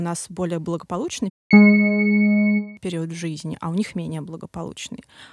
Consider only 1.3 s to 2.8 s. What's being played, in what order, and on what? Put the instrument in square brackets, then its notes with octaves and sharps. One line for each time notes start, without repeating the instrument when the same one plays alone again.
[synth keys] G#3 C#7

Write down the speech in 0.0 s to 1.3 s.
нас более благополучный